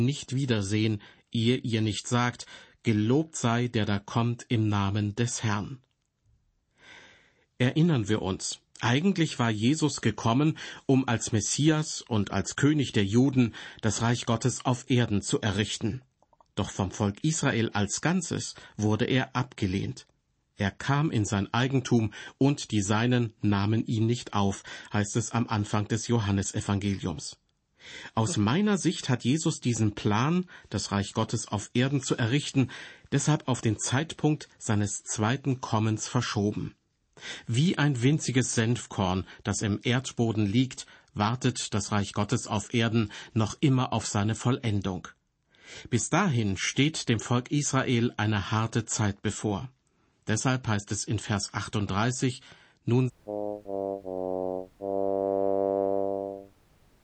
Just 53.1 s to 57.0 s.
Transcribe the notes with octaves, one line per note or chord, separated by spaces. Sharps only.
G#2
G2
F#2
G2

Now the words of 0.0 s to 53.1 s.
nicht wiedersehen, ehe ihr nicht sagt, Gelobt sei, der da kommt im Namen des Herrn. Erinnern wir uns, eigentlich war Jesus gekommen, um als Messias und als König der Juden das Reich Gottes auf Erden zu errichten. Doch vom Volk Israel als Ganzes wurde er abgelehnt. Er kam in sein Eigentum und die Seinen nahmen ihn nicht auf, heißt es am Anfang des Johannesevangeliums. Aus meiner Sicht hat Jesus diesen Plan, das Reich Gottes auf Erden zu errichten, deshalb auf den Zeitpunkt seines zweiten Kommens verschoben. Wie ein winziges Senfkorn, das im Erdboden liegt, wartet das Reich Gottes auf Erden noch immer auf seine Vollendung. Bis dahin steht dem Volk Israel eine harte Zeit bevor. Deshalb heißt es in Vers 38, Nun